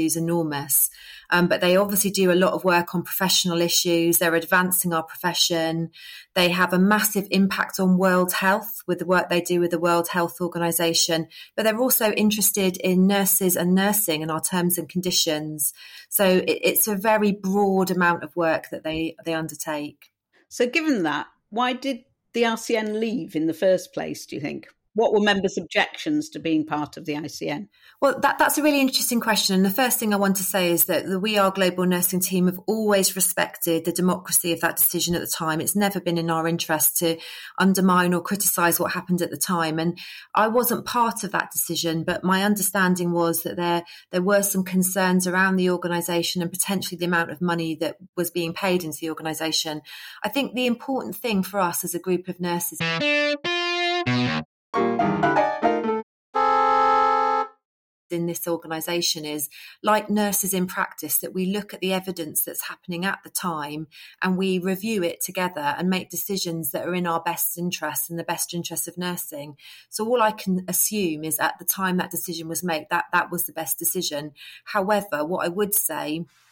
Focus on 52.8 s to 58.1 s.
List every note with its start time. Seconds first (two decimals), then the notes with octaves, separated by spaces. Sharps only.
52.81 E3
53.00 D4
53.45 F4
54.07 B2
54.27 D#2
54.74 A#2 G3 A#3 C#6
54.99 E2 G2 D#3 F5
55.23 D3 E4 G4 F5 B5 F#6
55.36 D5 D#5 F#5 G#5 A5
55.62 A3 D#4 F4 A#4 F5
55.83 A3 A4
56.35 C4 G#4 A4